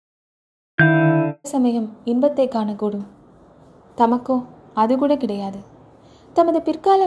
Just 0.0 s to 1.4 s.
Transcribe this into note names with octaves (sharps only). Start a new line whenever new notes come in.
D3 D#3 E4 F5 G6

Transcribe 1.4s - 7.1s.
சமயம் இன்பத்தை காணக்கூடும். தமக்கோ அது கூட கிடையாது. தமது பிற்கால